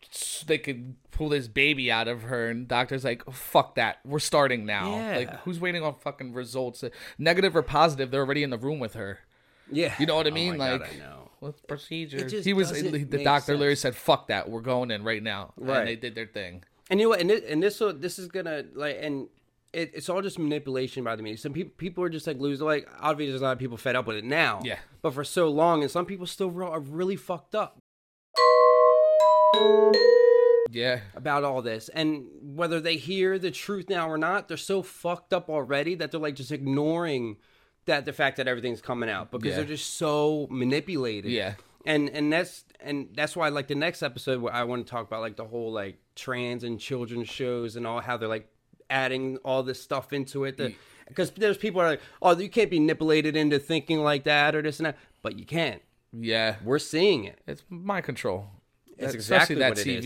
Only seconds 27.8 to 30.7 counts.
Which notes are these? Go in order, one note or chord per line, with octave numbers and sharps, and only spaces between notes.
B4 D#5 C6 C#6
B5
A3 G#4
A#4 B4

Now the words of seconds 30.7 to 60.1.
Yeah. About all this, and whether they hear the truth now or not, they're so fucked up already that they're like just ignoring that the fact that everything's coming out because Yeah. they're just so manipulated. Yeah. And and that's and that's why like the next episode where I want to talk about like the whole like trans and children shows and all how they're like adding all this stuff into it because there's people are like oh you can't be manipulated into thinking like that or this and that but you can Yeah. we're seeing it It's mind control. That's exactly that what it is.